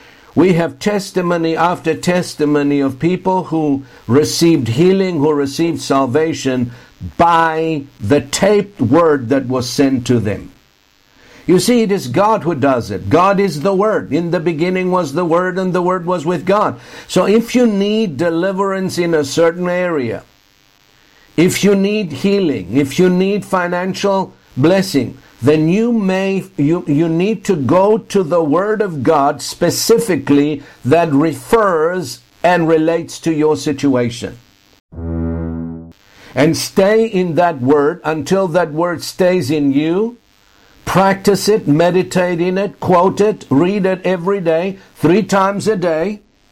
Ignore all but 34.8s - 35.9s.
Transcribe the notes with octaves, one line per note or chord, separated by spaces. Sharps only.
E2